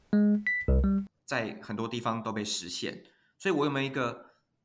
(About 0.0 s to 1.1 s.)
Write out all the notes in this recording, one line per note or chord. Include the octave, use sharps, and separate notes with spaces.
G#3
B6
C2
G3